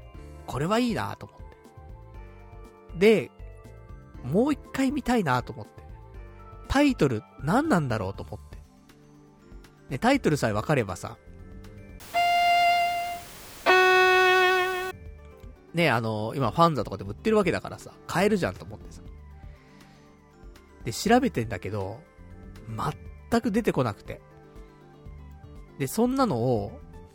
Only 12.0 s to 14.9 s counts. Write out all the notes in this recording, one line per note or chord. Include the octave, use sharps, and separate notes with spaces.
F5
F#4